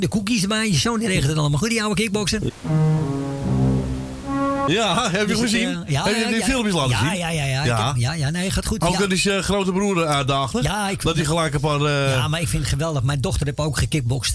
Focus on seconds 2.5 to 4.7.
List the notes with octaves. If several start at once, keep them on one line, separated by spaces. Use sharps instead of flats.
D#3
C#3
C2
C2
C#4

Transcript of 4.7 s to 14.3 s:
Ja, heb je Dus, gezien? eh, ja, heb je die ja. filmpjes laten zien? Ja, ja, ja. Ja. heb- ja, ja, nee, gaat goed. Ook ja. dat is je grote broer uitdagen? Ja, ik- Dat hij gelijk een paar... Ja, maar ik vind het geweldig. Mijn dochter heeft ook gekickbokst.